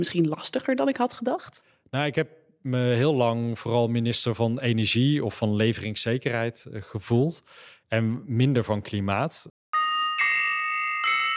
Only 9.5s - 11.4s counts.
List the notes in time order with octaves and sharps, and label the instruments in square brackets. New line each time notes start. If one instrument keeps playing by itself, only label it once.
[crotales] D#6 A#6
D6 A#6 C7 C#7 E7
E6 C7 C#7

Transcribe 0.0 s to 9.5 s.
misschien lastiger dan ik had gedacht? Nou, ik heb me heel lang vooral minister van energie of van leveringszekerheid uh, gevoeld. En minder van klimaat.